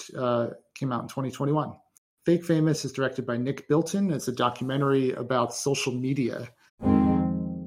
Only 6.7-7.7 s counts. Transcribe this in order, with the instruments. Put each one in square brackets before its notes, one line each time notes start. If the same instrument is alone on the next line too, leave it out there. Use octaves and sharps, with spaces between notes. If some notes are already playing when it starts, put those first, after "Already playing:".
[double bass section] F2 D#3 G#3 C4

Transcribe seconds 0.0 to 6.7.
Uh, came out in 2021. Fake Famous is directed by Nick Bilton. It's a documentary about social media